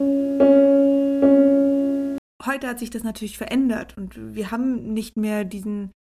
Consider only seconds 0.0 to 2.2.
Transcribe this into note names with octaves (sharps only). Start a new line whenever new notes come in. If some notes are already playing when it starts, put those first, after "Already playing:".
Already playing: C#4
C#4
C#4